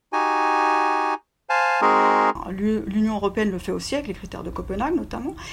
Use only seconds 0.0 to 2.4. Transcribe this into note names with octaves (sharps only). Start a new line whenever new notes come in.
D#4 F#4 G4 G#5
C5 F5 G#5 A5
G#3 C4 D#4 F#4 G#4 A#4